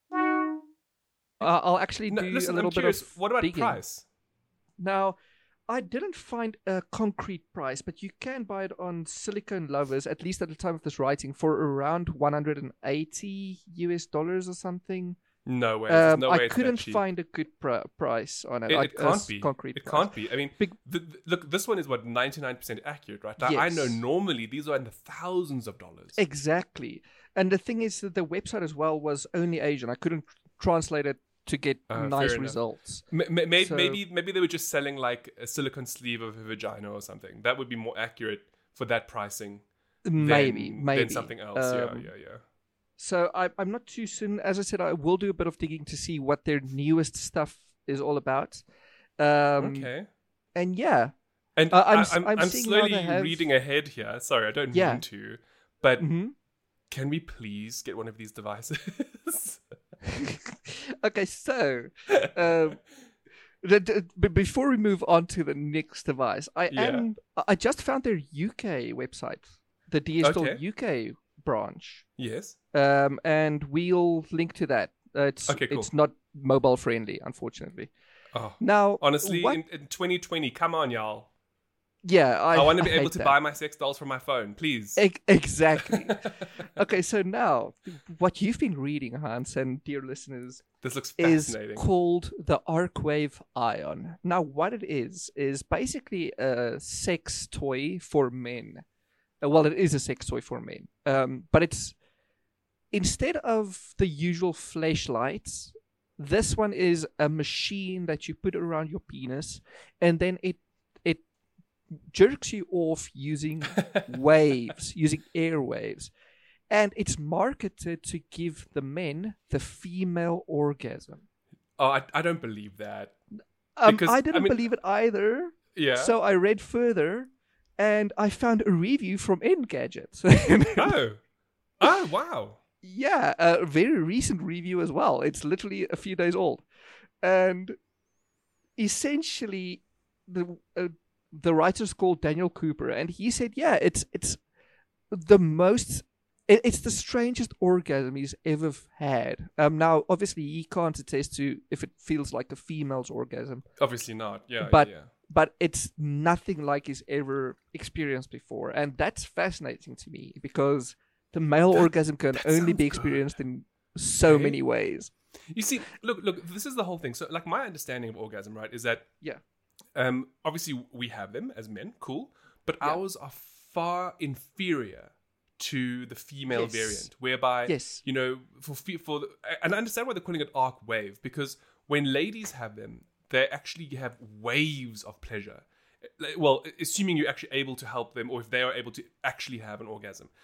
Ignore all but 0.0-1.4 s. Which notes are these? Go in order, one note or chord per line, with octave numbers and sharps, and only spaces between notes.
D#4 F#4